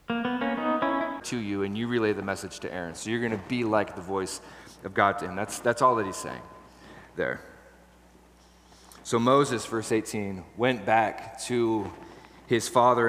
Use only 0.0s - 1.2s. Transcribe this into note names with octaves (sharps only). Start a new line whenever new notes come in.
A#3
B3
A#3 C#4
B3 D#4
C#4 E4
E4